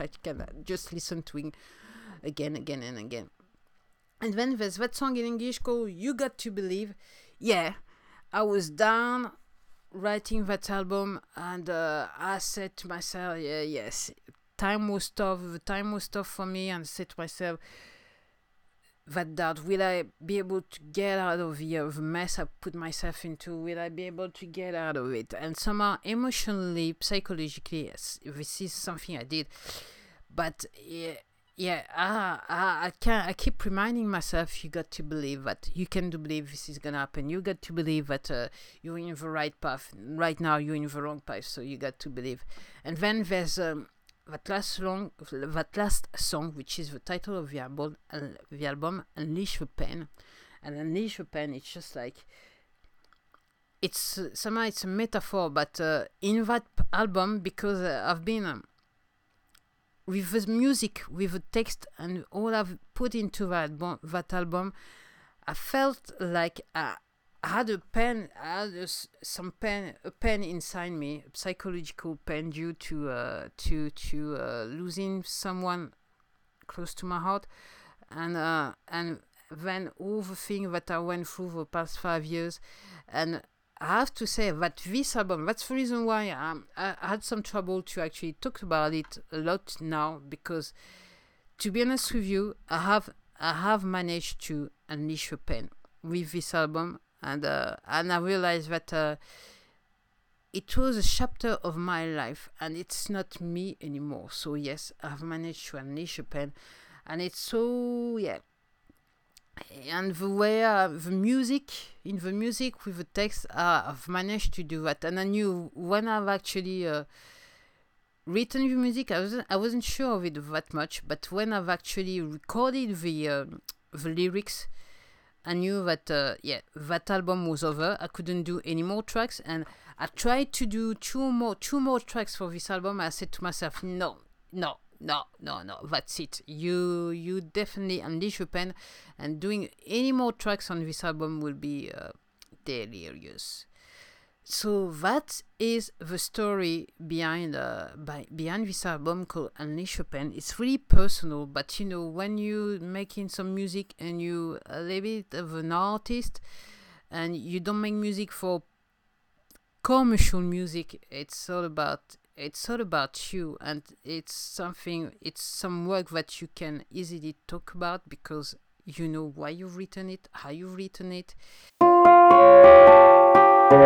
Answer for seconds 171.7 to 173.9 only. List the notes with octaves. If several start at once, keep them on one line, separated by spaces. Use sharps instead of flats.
F4
F5
C#5
G4
A5
G4
C#3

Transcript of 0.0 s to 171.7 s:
I can just listen to it again, again, and again. And then there's that song in English called You Got to Believe. Yeah, I was down writing that album and uh, I said to myself, yeah, yes, time was tough, the time was tough for me, and said to myself, that doubt, will I be able to get out of the, uh, the mess I put myself into? Will I be able to get out of it? And somehow, emotionally, psychologically, this is something I did. But yeah, yeah, ah, I can I keep reminding myself you got to believe that you can do believe this is gonna happen. You got to believe that uh, you're in the right path. Right now you're in the wrong path, so you got to believe. And then there's um, that last song, that last song, which is the title of the album, the album Unleash the Pain, and Unleash the Pain. It's just like it's somehow it's a metaphor, but uh, in that album because uh, I've been. Um, with the music, with the text, and all I've put into that album, that album, I felt like I, had a pain, I had a, some pain, a pain inside me, a psychological pain due to uh, to to uh, losing someone close to my heart, and uh, and then all the things that I went through the past five years, and I have to say that this album, that's the reason why um, I had some trouble to actually talk about it a lot now because, to be honest with you, I have I have managed to unleash a pain with this album, and uh, and I realized that uh, it was a chapter of my life, and it's not me anymore. So yes, I've managed to unleash a pain, and it's so yeah and the way uh, the music in the music with the text uh, I've managed to do that. And I knew when I've actually uh, written the music I wasn't I wasn't sure of it that much. But when I've actually recorded the uh, the lyrics I knew that uh, yeah that album was over. I couldn't do any more tracks. And I tried to do two more two more tracks for this album. I said to myself no no no, no, no. That's it. You you definitely unleash your pen, and doing any more tracks on this album will be uh, delirious. So that is the story behind uh, by, behind this album called Unleash Your Pen. It's really personal, but you know when you're making some music and you a little bit of an artist, and you don't make music for commercial music. It's all about it's all about you and it's something it's some work that you can easily talk about because you know why you've written it how you've written it